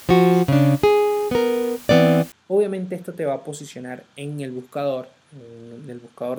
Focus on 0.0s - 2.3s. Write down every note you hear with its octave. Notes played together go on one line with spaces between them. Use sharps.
F3 F#4
C#3 D4
G#4
B3 A#4
E3 B3 C4 D5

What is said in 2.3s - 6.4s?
obviamente esto te va a posicionar en el buscador, en el buscador